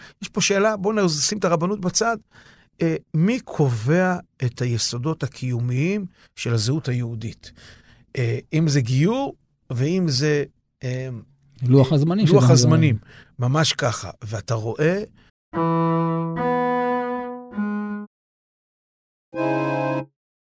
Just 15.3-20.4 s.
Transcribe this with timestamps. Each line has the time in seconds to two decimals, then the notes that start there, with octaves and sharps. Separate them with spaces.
15.53 E3
16.37 B3
17.52 G#3
19.35 C#3 D#4 E4 C5 G#5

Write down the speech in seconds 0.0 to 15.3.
יש פה שאלה, בואו נשים את הרבנות בצד. אה, מי קובע את היסודות הקיומיים של הזהות היהודית? אם זה גיור, ואם זה... לוח הזמנים. לוח הזמנים, ממש ככה. ואתה רואה